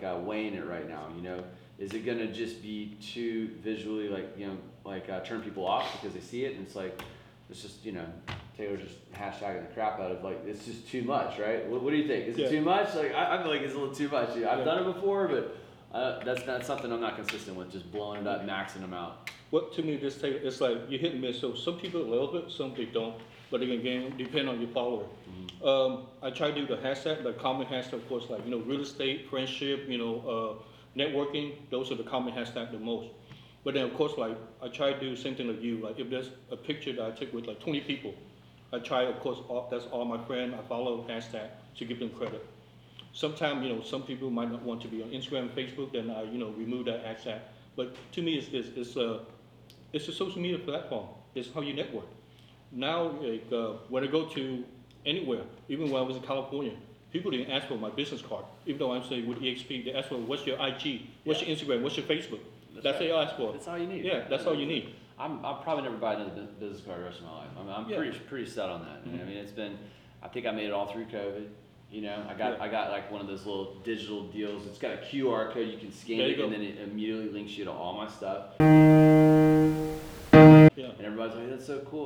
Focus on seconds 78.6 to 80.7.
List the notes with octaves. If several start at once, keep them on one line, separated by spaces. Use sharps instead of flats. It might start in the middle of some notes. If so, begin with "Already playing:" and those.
Already playing: D#3
D#3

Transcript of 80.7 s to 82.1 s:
Yeah. And everybody's like, "That's so cool!